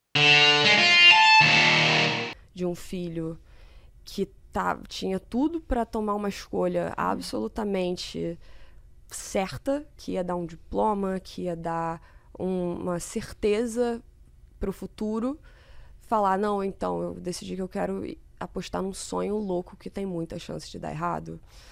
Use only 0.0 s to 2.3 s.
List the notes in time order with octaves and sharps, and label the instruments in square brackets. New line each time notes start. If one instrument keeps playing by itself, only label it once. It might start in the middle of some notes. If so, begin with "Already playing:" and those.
[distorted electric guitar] D3
G#3
F4
A5
D#2 A#2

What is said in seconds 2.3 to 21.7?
de um filho que tá, tinha tudo para tomar uma escolha absolutamente certa, que ia dar um diploma, que ia dar um- uma certeza para o futuro, falar não, então eu decidi que eu quero apostar num sonho louco que tem muita chance de dar errado.